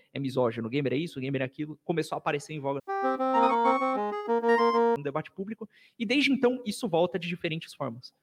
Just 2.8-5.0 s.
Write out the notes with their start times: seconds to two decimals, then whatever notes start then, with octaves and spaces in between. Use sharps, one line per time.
2.88 G4
3.03 C4
3.19 C4
3.34 A#3 A#5
3.42 D#6
3.49 A#3 C#6
3.65 C4 C#6
3.80 C4
3.96 G#3
4.12 G#4
4.28 A#3
4.42 A#3
4.48 A#5
4.58 A#3 C6
4.73 A#3